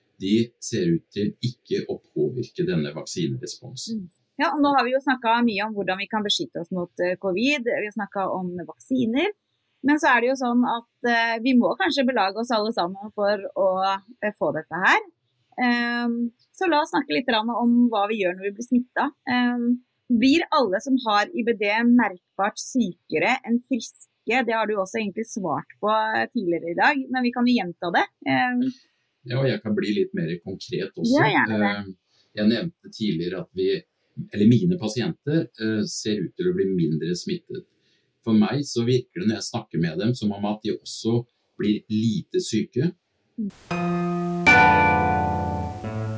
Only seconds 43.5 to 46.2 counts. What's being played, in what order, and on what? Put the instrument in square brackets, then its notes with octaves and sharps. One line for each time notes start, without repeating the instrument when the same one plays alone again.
[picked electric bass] F3 [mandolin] D#6
[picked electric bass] F2 G#2 D3 [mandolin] D4 F4 B4 [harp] F#5 [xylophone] D7
[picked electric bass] A2